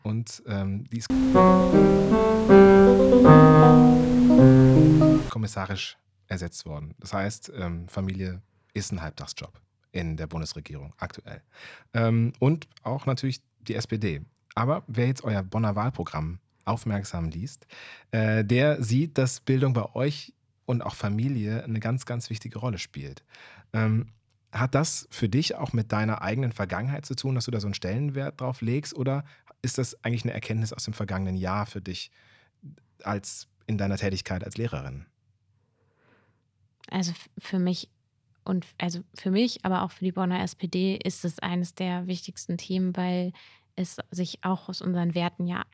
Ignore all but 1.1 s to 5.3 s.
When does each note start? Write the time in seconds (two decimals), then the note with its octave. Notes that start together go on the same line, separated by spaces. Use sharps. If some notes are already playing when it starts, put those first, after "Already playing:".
Already playing: C4
1.35 F#3 B3
1.48 C4
1.60 C4
1.73 D#3 G3 D#4
2.11 A3
2.49 G3 C4
2.87 B3
2.99 C4
3.12 B3
3.24 D#3 C4
3.62 B3
4.30 D#4
4.38 C3 C4
4.76 D#3 D#4
5.01 D#4 D#5